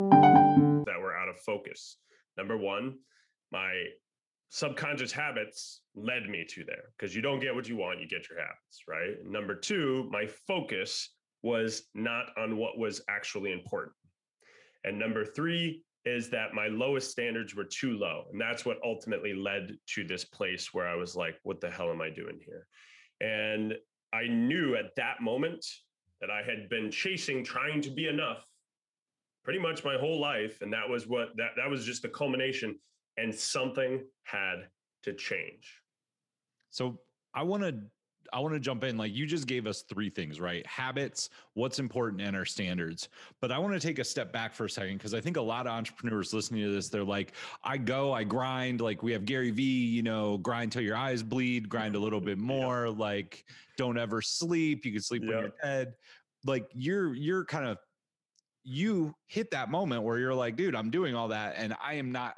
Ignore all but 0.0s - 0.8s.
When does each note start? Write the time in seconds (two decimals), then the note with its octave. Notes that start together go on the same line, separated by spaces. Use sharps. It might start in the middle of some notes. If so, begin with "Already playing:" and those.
Already playing: G3
0.12 D3 G5
0.23 F#5
0.33 D3 G5
0.56 D3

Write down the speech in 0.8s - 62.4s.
that were out of focus. Number one, my subconscious habits led me to there because you don't get what you want, you get your habits, right? Number two, my focus was not on what was actually important. And number three is that my lowest standards were too low. And that's what ultimately led to this place where I was like, what the hell am I doing here? And I knew at that moment that I had been chasing, trying to be enough pretty much my whole life. And that was what that that was just the culmination. And something had to change. So I want to I want to jump in. Like you just gave us three things, right? Habits, what's important, and our standards. But I want to take a step back for a second because I think a lot of entrepreneurs listening to this, they're like, I go, I grind. Like we have Gary Vee, you know, grind till your eyes bleed, grind a little bit more. Yeah. Like don't ever sleep. You can sleep yeah. when you're dead. Like you're you're kind of you hit that moment where you're like, dude, I'm doing all that and I am not